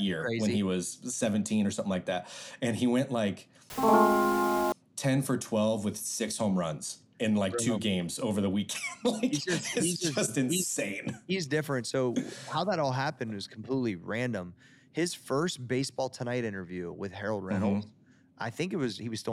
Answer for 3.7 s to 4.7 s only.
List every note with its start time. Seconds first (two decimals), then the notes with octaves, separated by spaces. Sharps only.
3.78 C4
3.83 A3
3.88 G#3
3.93 F4